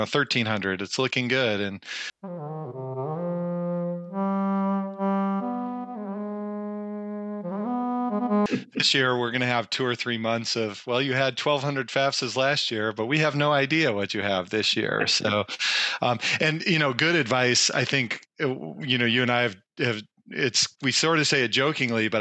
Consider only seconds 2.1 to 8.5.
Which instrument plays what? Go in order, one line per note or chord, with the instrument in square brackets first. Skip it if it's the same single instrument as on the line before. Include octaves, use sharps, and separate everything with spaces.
[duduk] G3
F3
D3
D#3
B2
C3
C3
D#3
F3
G3
G3
B3
B3
G#3
G3
G#3
F3
G3
G#3
B3
G#3
B3
G#3